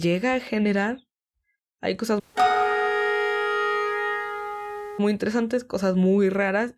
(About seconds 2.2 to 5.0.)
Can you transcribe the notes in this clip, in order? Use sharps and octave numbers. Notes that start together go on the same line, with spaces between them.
G#4 A#4 F#5 D#6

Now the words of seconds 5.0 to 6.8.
muy interesantes, cosas muy raras